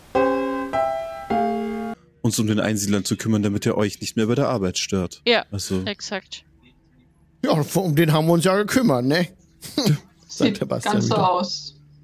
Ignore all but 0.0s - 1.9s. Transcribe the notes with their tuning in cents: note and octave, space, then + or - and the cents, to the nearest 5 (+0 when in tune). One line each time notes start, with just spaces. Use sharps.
C#4 -25 G4 +35 C5 -25
E5 +0 G5 +20
A3 +25 G#4 -35 F5 +0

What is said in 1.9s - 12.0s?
uns um den Einsiedlern zu kümmern, damit er euch nicht mehr bei der Arbeit stört. Ja, Also, exakt. Ja, um den haben wir uns ja gekümmert, ne? Sagt Sieht der Bastian ganz so aus.